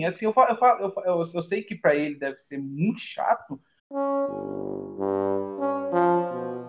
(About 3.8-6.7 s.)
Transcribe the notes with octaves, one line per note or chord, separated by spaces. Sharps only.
C#4
G1
G2
C#4
F3
B2